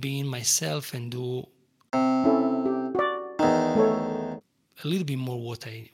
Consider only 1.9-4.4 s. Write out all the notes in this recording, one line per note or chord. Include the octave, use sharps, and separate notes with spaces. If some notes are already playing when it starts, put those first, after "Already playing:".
C3
C#4 E4 A4
G4
F#4 D5
E2 D#3 D#4
A3 A4 C#5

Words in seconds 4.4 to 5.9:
a little bit more what I